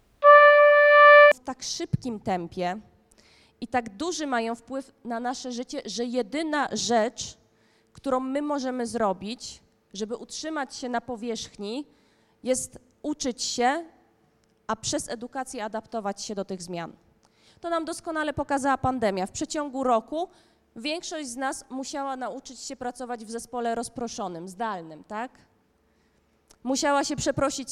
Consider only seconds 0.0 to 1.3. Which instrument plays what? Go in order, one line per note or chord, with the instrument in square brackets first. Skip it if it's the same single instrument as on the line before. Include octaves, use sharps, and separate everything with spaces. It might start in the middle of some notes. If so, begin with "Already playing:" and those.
[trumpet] D5